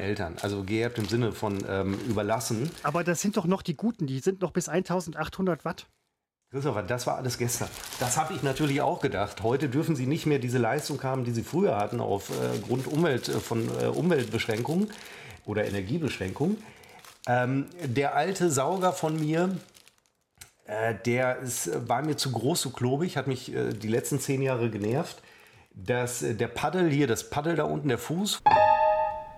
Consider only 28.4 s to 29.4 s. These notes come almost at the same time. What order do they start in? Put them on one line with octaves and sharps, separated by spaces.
G#5 A5 D#5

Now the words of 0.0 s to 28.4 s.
Eltern. Also geerbt im Sinne von ähm, überlassen. Aber das sind doch noch die guten, die sind noch bis 1800 Watt. Christopher, das war alles gestern. Das habe ich natürlich auch gedacht. Heute dürfen sie nicht mehr diese Leistung haben, die sie früher hatten, aufgrund Umwelt, äh, von äh, Umweltbeschränkungen oder Energiebeschränkungen. Ähm, der alte Sauger von mir, äh, der ist, äh, war mir zu groß, zu klobig, hat mich äh, die letzten zehn Jahre genervt. Das, äh, der Paddel hier, das Paddel da unten, der Fuß,